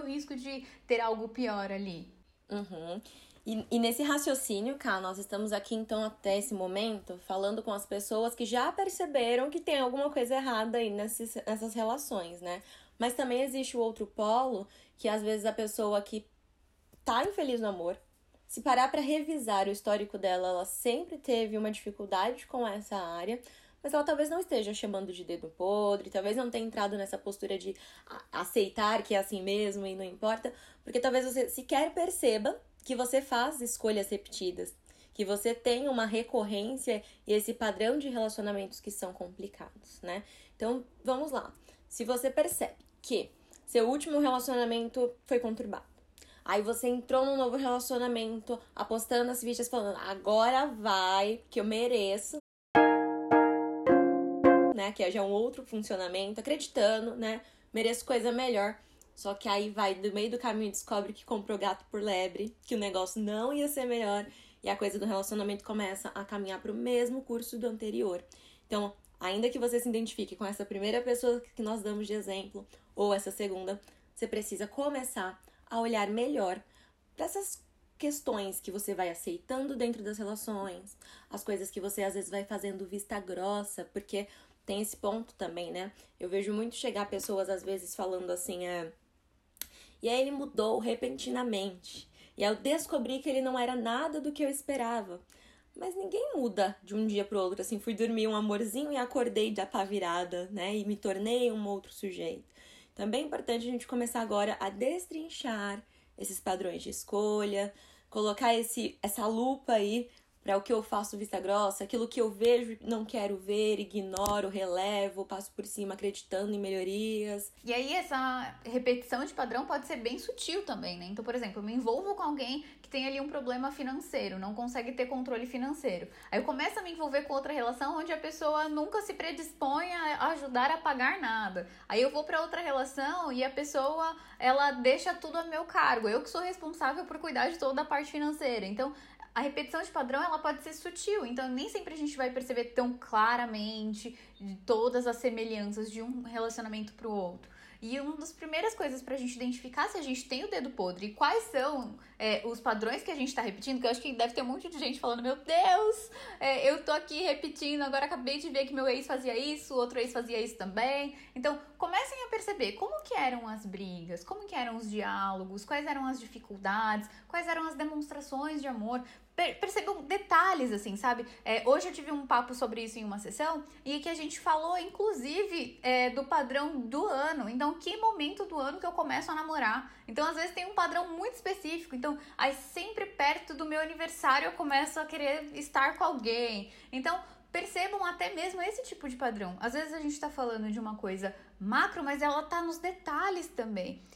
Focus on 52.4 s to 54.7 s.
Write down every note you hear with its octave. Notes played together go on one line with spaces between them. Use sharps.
D#4 A#4 F5 G#5
D#4 A#4 F5 G#5
C#4 F4 C5
C#4 F4 C5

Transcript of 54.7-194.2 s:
né? Que já é um outro funcionamento, acreditando, né? Mereço coisa melhor. Só que aí vai do meio do caminho descobre que comprou gato por lebre, que o negócio não ia ser melhor e a coisa do relacionamento começa a caminhar para o mesmo curso do anterior. Então, ainda que você se identifique com essa primeira pessoa que nós damos de exemplo, ou essa segunda, você precisa começar a olhar melhor para essas questões que você vai aceitando dentro das relações, as coisas que você às vezes vai fazendo vista grossa, porque tem esse ponto também, né? Eu vejo muito chegar pessoas às vezes falando assim, é. E aí ele mudou repentinamente. E eu descobri que ele não era nada do que eu esperava. Mas ninguém muda de um dia pro outro. Assim, fui dormir um amorzinho e acordei da pá virada, né? E me tornei um outro sujeito. Também é importante a gente começar agora a destrinchar esses padrões de escolha, colocar esse, essa lupa aí para o que eu faço vista grossa, aquilo que eu vejo não quero ver, ignoro, relevo, passo por cima acreditando em melhorias. E aí essa repetição de padrão pode ser bem sutil também, né? Então, por exemplo, eu me envolvo com alguém que tem ali um problema financeiro, não consegue ter controle financeiro. Aí eu começo a me envolver com outra relação onde a pessoa nunca se predispõe a ajudar a pagar nada. Aí eu vou para outra relação e a pessoa, ela deixa tudo a meu cargo. Eu que sou responsável por cuidar de toda a parte financeira. Então, a repetição de padrão ela pode ser sutil, então nem sempre a gente vai perceber tão claramente todas as semelhanças de um relacionamento para o outro. E uma das primeiras coisas pra gente identificar se a gente tem o dedo podre e quais são é, os padrões que a gente tá repetindo, que eu acho que deve ter um monte de gente falando, meu Deus, é, eu tô aqui repetindo, agora acabei de ver que meu ex fazia isso, outro ex fazia isso também. Então, comecem a perceber como que eram as brigas, como que eram os diálogos, quais eram as dificuldades, quais eram as demonstrações de amor percebam detalhes, assim, sabe? É, hoje eu tive um papo sobre isso em uma sessão e que a gente falou, inclusive, é, do padrão do ano. Então, que momento do ano que eu começo a namorar? Então, às vezes tem um padrão muito específico. Então, aí sempre perto do meu aniversário eu começo a querer estar com alguém. Então, percebam até mesmo esse tipo de padrão. Às vezes a gente tá falando de uma coisa macro, mas ela tá nos detalhes também.